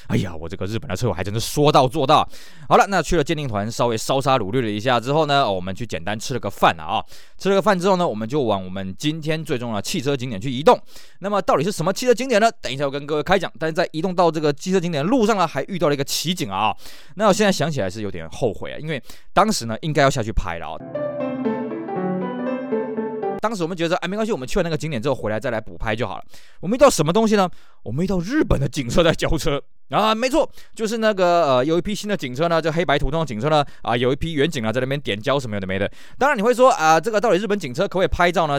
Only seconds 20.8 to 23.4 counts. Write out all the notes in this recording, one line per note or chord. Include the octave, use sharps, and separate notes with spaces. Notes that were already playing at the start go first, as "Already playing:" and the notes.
Already playing: D2 C3 E3
D4 D5
C4 C5
A3 A4
E4
G4
F#3 F#4
B3 B4
D5
C4 C5
A3 A4
A3 A4
G3 G4